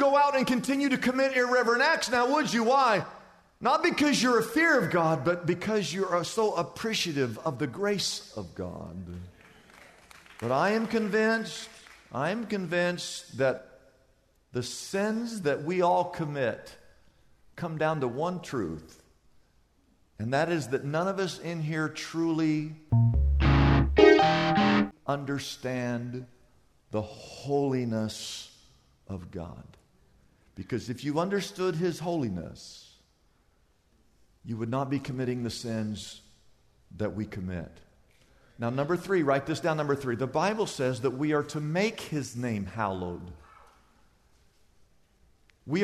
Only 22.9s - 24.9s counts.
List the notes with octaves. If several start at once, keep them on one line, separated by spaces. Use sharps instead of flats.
A#2
C#2
A2 C#3
D#4 F4 G4 G#4
E3 D#5 G5
G#3 D4